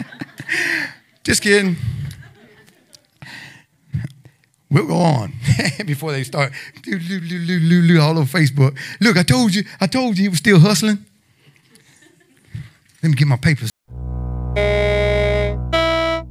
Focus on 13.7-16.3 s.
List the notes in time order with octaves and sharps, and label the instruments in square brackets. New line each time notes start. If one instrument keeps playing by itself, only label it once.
[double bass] B1
[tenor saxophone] G#3
E4